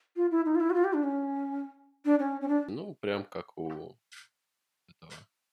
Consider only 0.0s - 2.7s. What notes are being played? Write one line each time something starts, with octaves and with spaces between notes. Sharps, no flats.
F4
E4
D#4
F4
E4
F#4
F4
G4
D4
C#4
D4
C#4
C#4
D4